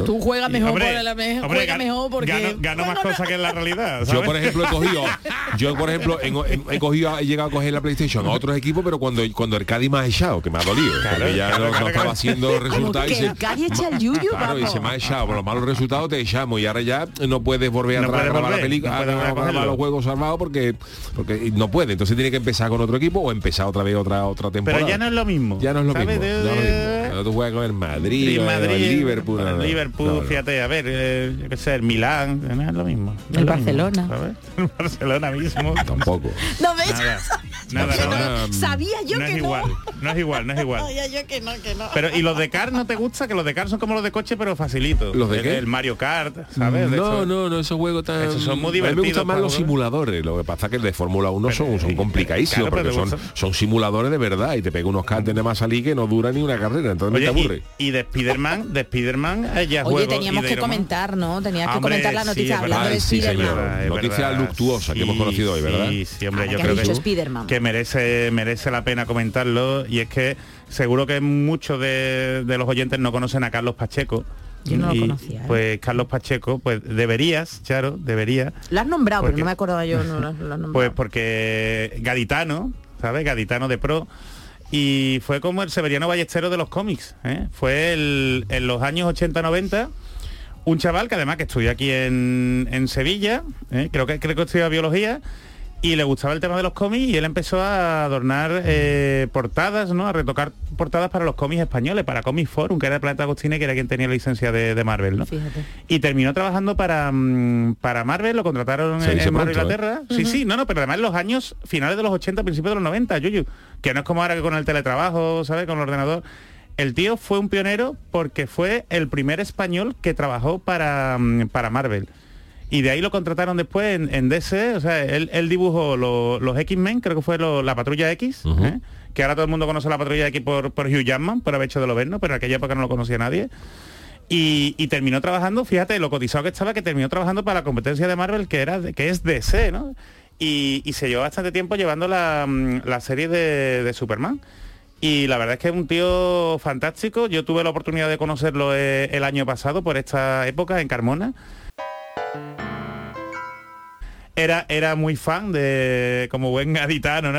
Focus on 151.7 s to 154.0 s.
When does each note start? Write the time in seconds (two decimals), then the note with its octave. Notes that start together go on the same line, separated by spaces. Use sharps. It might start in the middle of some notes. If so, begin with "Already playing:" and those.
151.78 C#5 D#5 G5 B5
152.17 A4 B4 D5 F5 F#5 G#5
152.34 D3
152.58 D2 A#2 G#3 A6
153.14 E4 C5 C6
153.33 B5 E6 F6 G6 C#7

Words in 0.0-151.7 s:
O tú juegas mejor Hombre, por mejor, hombre, juega gan- mejor porque... Gano, gano más cosas que en la realidad, Yo, por ejemplo, he cogido, yo, por ejemplo, he, cogido, he llegado a coger la PlayStation a otros equipos, pero cuando, cuando el Cádiz me ha echado, que me ha dolido, porque ya no, no estaba haciendo resultados. Echa el yuyu, Claro, y se me ha echado, por los malos resultados te echamos y ahora ya no puedes volver No atrás a grabar la película, no a los juegos salvados porque, porque no puede, entonces tiene que empezar con otro equipo o empezar otra vez otra otra temporada. Pero ya no es lo mismo. Ya no es lo mismo. De- no es lo de- mismo. Tú juegas con el Madrid, Y o el Madrid, Liverpool, no, no, Liverpool, no, no. fíjate, a ver, eh, yo qué sé, el Milán, no es lo mismo. no El es lo mismo, Barcelona. El Barcelona mismo. Tampoco. No ves, Nada, Yo no- nada. no- sabía yo no que es igual, no es igual, no es igual. Sabía yo que no, que no. Pero y los de car no te gusta que los de car son como los de coche pero facilitos. ¿Los de el, qué? el Mario Kart, ¿sabes? De No, hecho- no, no, esos juegos tan... Esos son muy A mí me divertidos gustan más los simuladores. Lo que pasa es que el de Fórmula 1 son, son eh, complicadísimos claro, pero porque son, son simuladores de verdad y te pega unos cartes de más salir que no dura ni una carrera, entonces Oye, me te aburre. y, y de Spider-Man, de Spider-Man eh, ya Oye, juego teníamos que comentar, ¿no? Tenías que Hombre, comentar la noticia hablando de Spiderman. Noticia luctuosa que hemos conocido hoy, ¿verdad? Sí, sí, hombre, Ahora yo que creo que. Que merece merece la pena comentarlo y es que seguro que muchos de, de los oyentes no conocen a Carlos Pacheco. Yo no lo Y, conocía, ¿eh? Pues Carlos Pacheco, pues deberías, Charo, deberías, Lo has nombrado, pero Porque- no me acordaba yo, no has pues porque gaditano, ¿sabes? Gaditano de pro. Y fue como el Severiano Ballestero de los cómics. ¿eh? Fue el- en los años 80-90 un chaval que además que estudia aquí en, en Sevilla, ¿eh? creo que creo que estudia biología, y le gustaba el tema de los cómics y él empezó a adornar eh, portadas, ¿no? A retocar portadas para los cómics españoles, para Comic Forum, que era el Planeta Agostini, que era quien tenía la licencia de, de Marvel, ¿no? Fíjate. Y terminó trabajando para, mm, para Marvel, lo contrataron Se en, en Marvel ¿eh? Inglaterra. Sí, sí, no, no, pero además en los años finales de los 80, principios de los 90, Yuyu, que no es como ahora que con el teletrabajo, ¿sabes? Con el ordenador. El tío fue un pionero porque fue el primer español que trabajó para, mm, para Marvel. Y de ahí lo contrataron después en, en DC, o sea, él, él dibujó lo- los X-Men, creo que fue lo- la Patrulla X. ¿eh? que ahora todo el mundo conoce la Patrulla X por, por Hugh Jackman, por haber hecho de lo verno, pero en aquella época no lo conocía nadie. Y, y terminó trabajando, fíjate lo cotizado que estaba, que terminó trabajando para la competencia de Marvel, que era que es DC, ¿no? Y, y se llevó bastante tiempo llevando la, mm, la serie de, de Superman. Y la verdad es que es un tío fantástico. Yo tuve la oportunidad de conocerlo eh, el año pasado por esta época en Carmona.